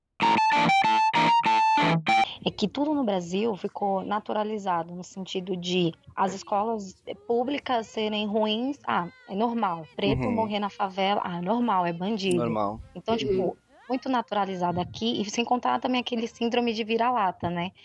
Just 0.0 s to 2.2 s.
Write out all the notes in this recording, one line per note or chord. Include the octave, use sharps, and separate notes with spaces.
A2 A#5
A5
E3 A#3 D4 A5
G5
A2 A5
E3 A#3 D4 A#5
A2 A5
E3 A3 D4
A2 G5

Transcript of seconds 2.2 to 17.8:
é que tudo no Brasil ficou naturalizado no sentido de as escolas públicas serem ruins, ah, é normal. Preto Uhum. morrer na favela, ah, é normal, é bandido. Normal. Então, tipo, muito naturalizado aqui, e sem contar também aquele síndrome de vira-lata, né?